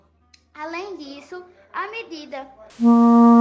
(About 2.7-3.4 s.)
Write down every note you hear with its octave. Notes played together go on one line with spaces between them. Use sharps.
A#3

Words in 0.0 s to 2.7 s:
Além disso, a medida